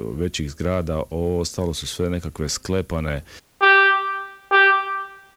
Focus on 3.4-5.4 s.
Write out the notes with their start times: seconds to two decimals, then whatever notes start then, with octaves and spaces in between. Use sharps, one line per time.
3.61 G4
4.51 G4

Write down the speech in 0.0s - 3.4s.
većih zgrada, ovo ostalo su sve nekakve sklepane